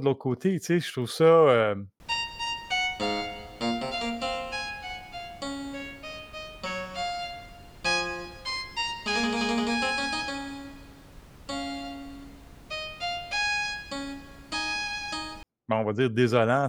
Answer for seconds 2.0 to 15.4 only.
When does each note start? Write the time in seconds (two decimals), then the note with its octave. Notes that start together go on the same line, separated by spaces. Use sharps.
2.09 A#5
2.39 A#5
2.70 F#5
3.00 G#2 F5
3.61 A#2 F5
3.82 C3
3.91 F5
4.01 A#3
4.21 C4 F5
4.52 G#5
4.82 F#5
5.12 F5
5.42 C#4
5.73 C#5
6.03 D#5
6.33 D#5
6.64 F#3 C#5
6.95 F5
7.85 F3 G#5
8.45 C6
8.77 A#5
9.06 G#3 G#5
9.16 A#3
9.24 G#3
9.33 A#3
9.36 G#5
9.41 G#3
9.49 A#3
9.58 G#3
9.67 A#3 G#5
9.82 C4
9.98 C#4
10.13 D#4
10.28 C#4
11.49 C#4 F5
12.70 D#5
13.01 F5
13.31 G#5
13.92 C#4
14.52 D#4 G#5
15.13 D#4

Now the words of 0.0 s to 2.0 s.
de l'autre côté, tu sais, je trouve ça, euh,